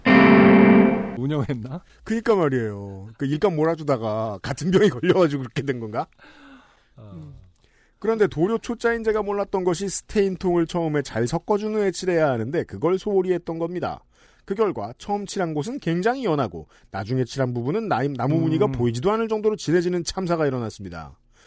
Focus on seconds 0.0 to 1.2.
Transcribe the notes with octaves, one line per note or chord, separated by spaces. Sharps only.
G3 A3 A#3 C4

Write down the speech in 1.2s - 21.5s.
운영했나? 그니까 말이에요. 그 일감 몰아주다가 같은 병이 걸려가지고 그렇게 된 건가? 어, 그런데 도료 초짜인 제가 몰랐던 것이 스테인통을 처음에 잘 섞어준 후에 칠해야 하는데 그걸 소홀히 했던 겁니다. 그 결과 처음 칠한 곳은 굉장히 연하고 나중에 칠한 부분은 나, 나무 무늬가 음. 보이지도 않을 정도로 진해지는 참사가 일어났습니다.